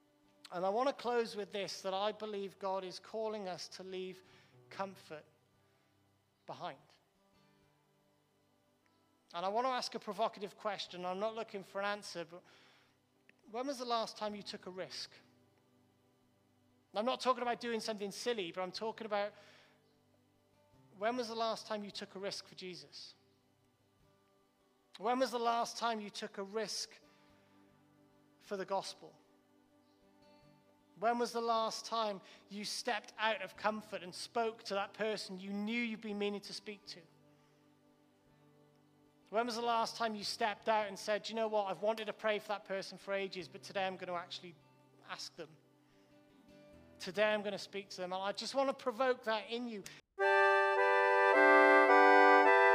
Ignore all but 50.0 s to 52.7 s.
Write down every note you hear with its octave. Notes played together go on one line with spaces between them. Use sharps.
G4 D5 A5
G4 B4 D5 A5
D4 G4 C5 E5
D4 G4 B4 F#5
G4 B4 E5 A5